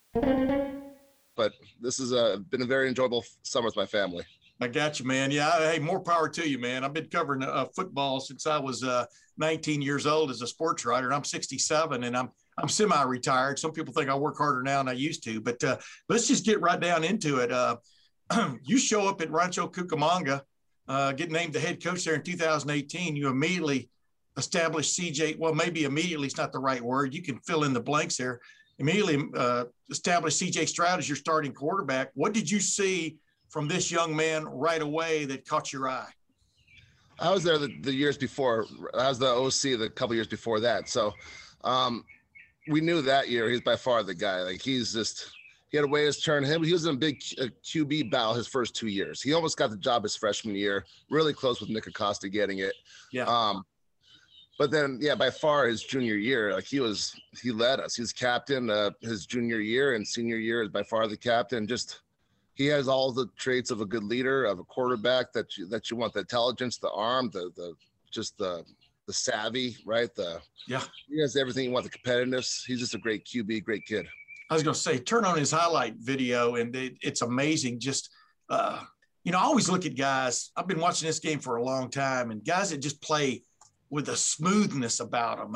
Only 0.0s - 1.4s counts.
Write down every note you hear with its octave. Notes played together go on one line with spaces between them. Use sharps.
A#3
C#4
C4
C4
C#4